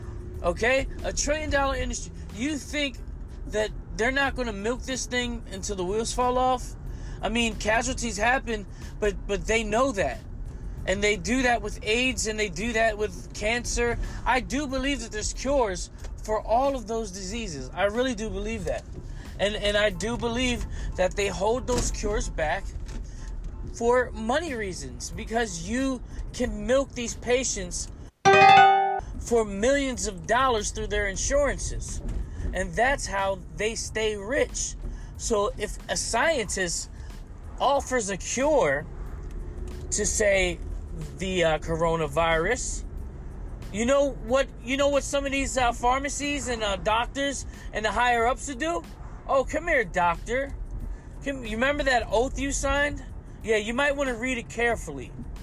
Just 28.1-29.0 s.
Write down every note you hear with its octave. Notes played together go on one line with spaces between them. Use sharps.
G4
D#5
G#4
A5
F#5